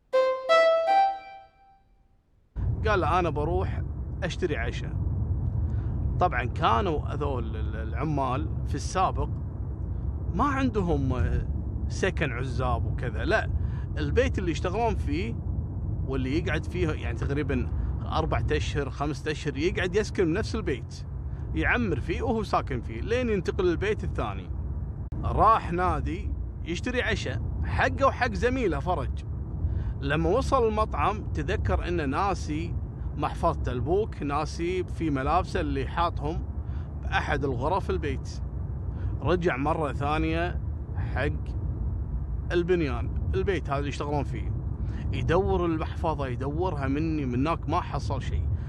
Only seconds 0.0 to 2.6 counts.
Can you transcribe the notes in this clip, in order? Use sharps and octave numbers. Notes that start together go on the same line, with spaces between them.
C5
E5
G5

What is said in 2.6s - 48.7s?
قال له أنا بروح أشتري عشاء طبعا كانوا هذول العمال في السابق ما عندهم سكن عزاب وكذا لا البيت اللي يشتغلون فيه واللي يقعد فيه يعني تقريبا أربعة أشهر خمسة أشهر يقعد يسكن بنفس البيت يعمر فيه وهو ساكن فيه لين ينتقل للبيت الثاني. راح نادي يشتري عشاء حقه وحق زميله فرج. لما وصل المطعم تذكر انه ناسي محفظة البوك ناسي في ملابسه اللي حاطهم بأحد الغرف البيت. رجع مرة ثانية حق البنيان البيت هذا اللي يشتغلون فيه. يدور المحفظة يدورها مني منك ما حصل شيء.